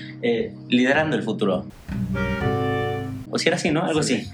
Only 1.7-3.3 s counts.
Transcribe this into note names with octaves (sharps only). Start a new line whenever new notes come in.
B1 G2
C#4 G4 A#4
G#1 C3 F#4 A4 D5